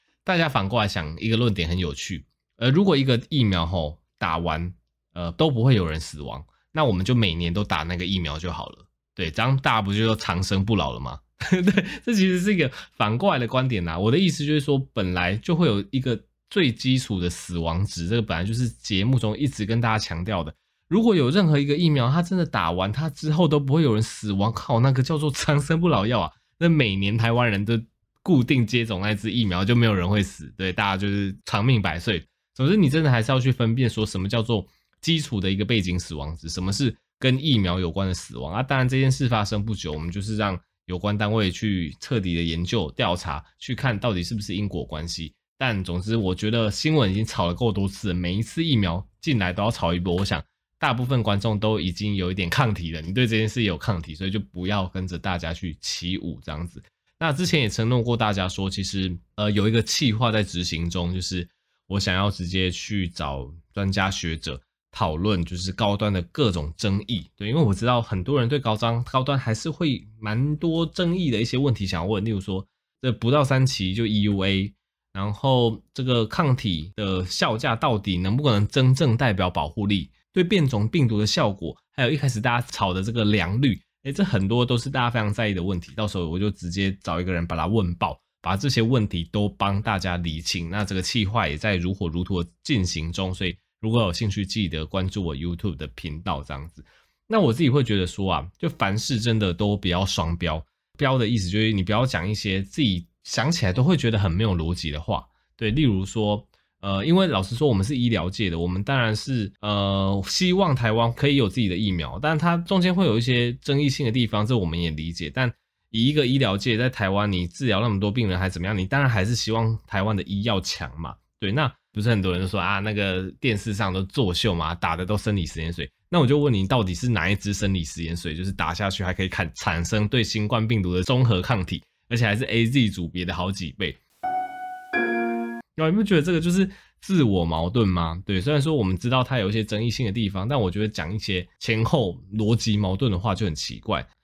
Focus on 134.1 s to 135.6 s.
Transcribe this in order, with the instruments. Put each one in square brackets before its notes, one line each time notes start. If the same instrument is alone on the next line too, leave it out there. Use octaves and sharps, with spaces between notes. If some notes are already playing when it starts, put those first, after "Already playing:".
[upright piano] F#5
[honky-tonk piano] A#3 F4 [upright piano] G#6 D7